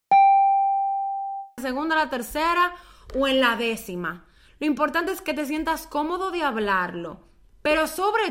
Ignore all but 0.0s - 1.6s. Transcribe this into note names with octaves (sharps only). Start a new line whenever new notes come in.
G5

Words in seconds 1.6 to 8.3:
segunda, la tercera o en la décima. Lo importante es que te sientas cómodo de hablarlo, pero sobre